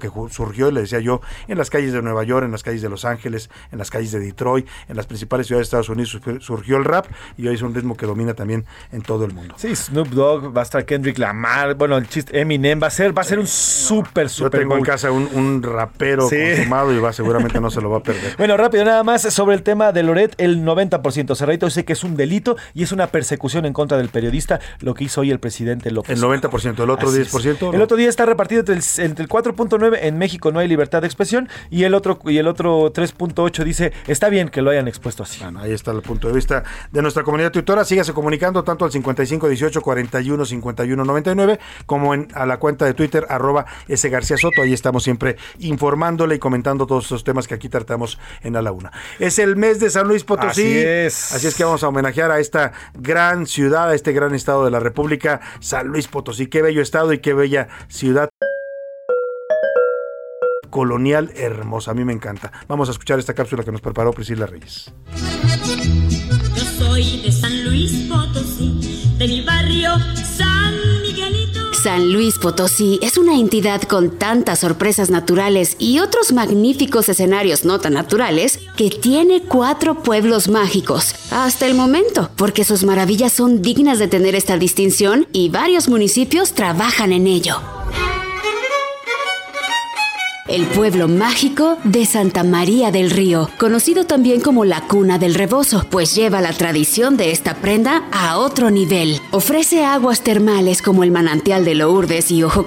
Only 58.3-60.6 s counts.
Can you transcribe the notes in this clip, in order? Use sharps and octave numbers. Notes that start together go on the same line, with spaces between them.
C#5
B4
D#5
C#5
B4
B4